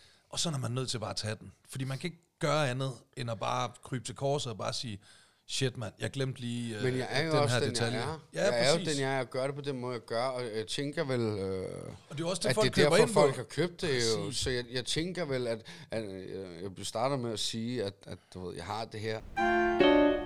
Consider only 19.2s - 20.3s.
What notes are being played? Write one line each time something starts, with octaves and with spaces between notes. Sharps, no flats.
A3 F4 G5
D4 F#4 C#5 D#5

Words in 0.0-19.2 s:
og så er man nødt til bare at tage den. Fordi man kan ikke gøre andet, end at bare krybe til korset og bare sige, shit mand, jeg glemte lige øh, men jeg er jo den også her den, detalje. jeg er. Ja, jeg er jo præcis. den, jeg er, jeg gør det på den måde, jeg gør, og jeg tænker vel, øh, Og det er også det, at folk det er derfor, folk har købt det jo. Præcis. Så jeg, jeg tænker vel, at, at øh, jeg starter med at sige, at, at du ved, jeg har det her,